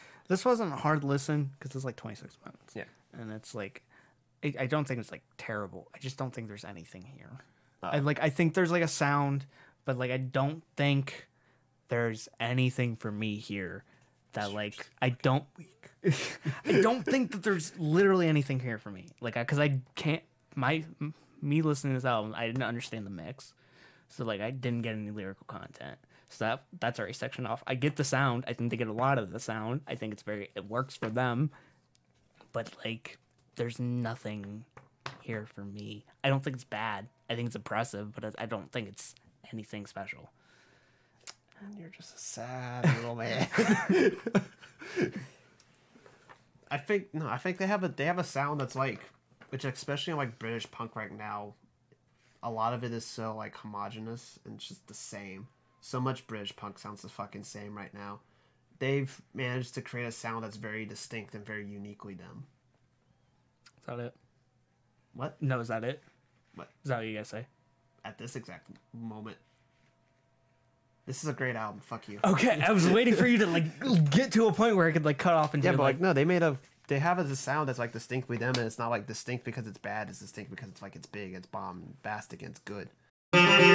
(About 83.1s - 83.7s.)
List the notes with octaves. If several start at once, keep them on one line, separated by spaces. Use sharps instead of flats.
F3
G3
F3